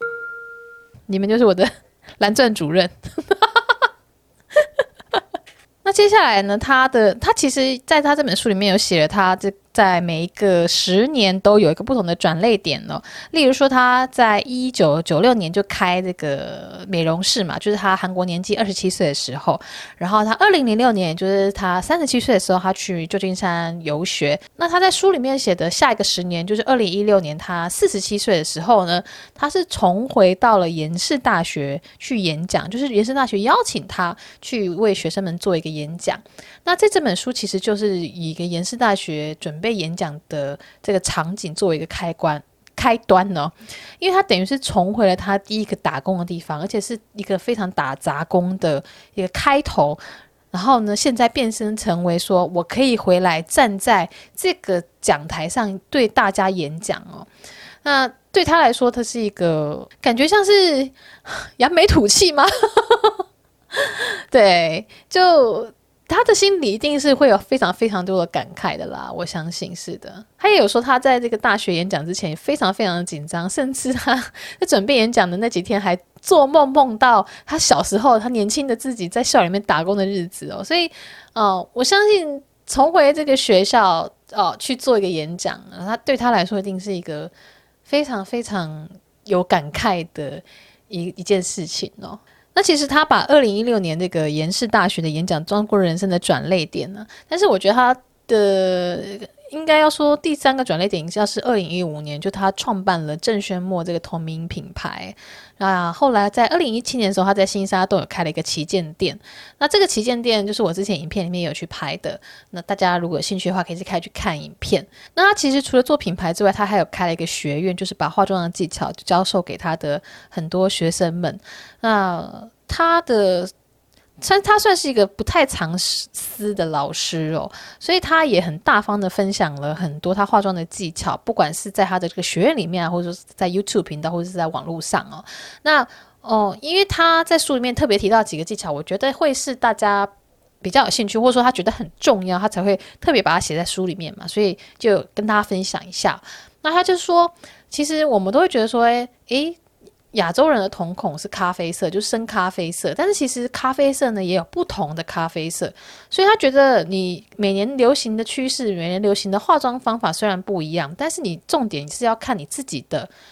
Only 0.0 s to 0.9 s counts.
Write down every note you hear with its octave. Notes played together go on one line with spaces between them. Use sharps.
A#4 F6